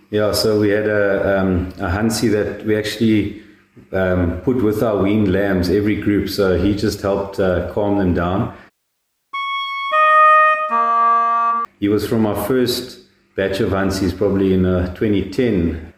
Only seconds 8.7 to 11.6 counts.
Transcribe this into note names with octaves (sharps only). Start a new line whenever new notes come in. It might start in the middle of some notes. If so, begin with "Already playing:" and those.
C#6
D#5
A#3